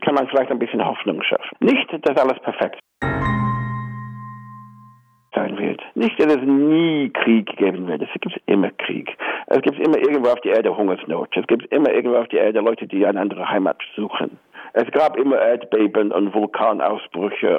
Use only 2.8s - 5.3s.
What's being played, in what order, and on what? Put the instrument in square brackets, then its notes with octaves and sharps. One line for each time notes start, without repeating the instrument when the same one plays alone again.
[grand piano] F#1 C3 A#6
[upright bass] B2 G#3 [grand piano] C6 A#6